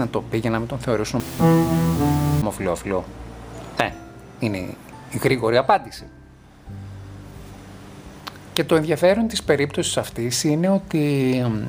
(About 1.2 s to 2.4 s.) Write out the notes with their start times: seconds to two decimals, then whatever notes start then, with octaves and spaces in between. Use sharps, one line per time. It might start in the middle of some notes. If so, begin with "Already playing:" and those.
Already playing: E2 C3
1.39 E3
1.68 E3
1.99 D3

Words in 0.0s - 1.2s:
να το πει για να μην τον θεωρήσουν